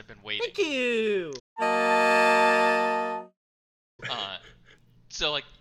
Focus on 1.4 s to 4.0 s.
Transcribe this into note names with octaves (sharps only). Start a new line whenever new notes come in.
F#3 A#3 D#5 A5